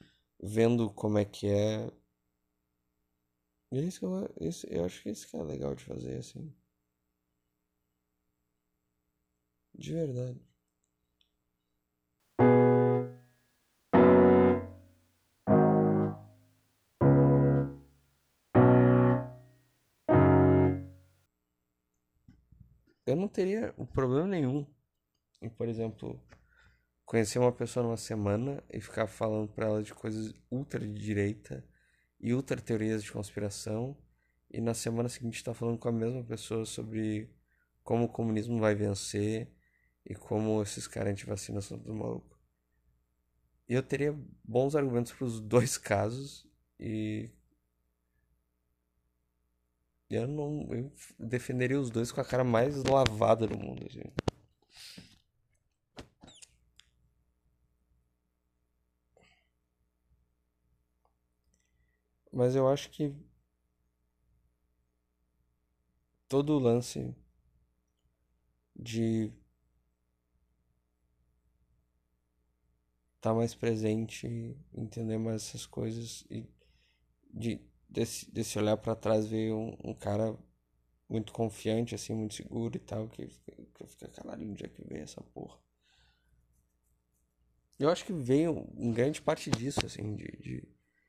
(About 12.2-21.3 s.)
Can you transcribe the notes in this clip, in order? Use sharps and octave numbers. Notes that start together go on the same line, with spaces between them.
B2 B3 G#4
F#1 F#2 F#3 B3
G#1 G#2 D#3 F#3
C#2 C#3 B3
B1 B2 F#3 C#4
F#2 C#3 F#3 D#4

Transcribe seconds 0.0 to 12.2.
vendo como é que é. E é isso eu, isso, eu acho que isso que é legal de fazer, assim. De verdade.